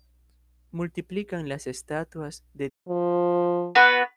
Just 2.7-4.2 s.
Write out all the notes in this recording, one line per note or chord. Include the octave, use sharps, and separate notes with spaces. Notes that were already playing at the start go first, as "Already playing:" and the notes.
F3
B3 F#4 B4